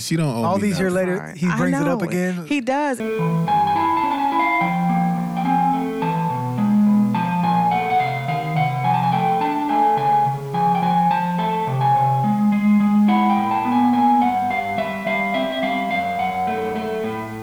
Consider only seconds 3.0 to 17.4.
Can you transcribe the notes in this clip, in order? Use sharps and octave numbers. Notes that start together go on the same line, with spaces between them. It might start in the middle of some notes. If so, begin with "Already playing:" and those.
Already playing: A3
E3
G2 G#5
G#5
E4 A5
A5
C#4
A5
G#5
E4
F5
F3 G5
A#3
F3
G5
C4 G#5
A3
E3 A5
B2
G#3
B2
F3 A5
A#2 G#5
A3 F#5
F#5
C3 F5
D#3 F5
C3 F#5
F3 G#5
A5
G#5
A3 G5
D4 A5
A3 G#5
C#3 G#5
C#3
F3 G#5
G5
F3 G#5
F3 A5
A3 A5
C3
G#5
C3
G#3
G#3
G#3
E4 F#5
G5
A#2
A5
B3
G#5
A#3 G#5
G2 F#5
G2 F5
G3 E5
G3 F5
C4 E5
E5
G3 F5
F#2 F5
F#2 F#5
A3
A3
A2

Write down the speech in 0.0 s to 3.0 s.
She don't owe All me these years later, he brings it up again. He does.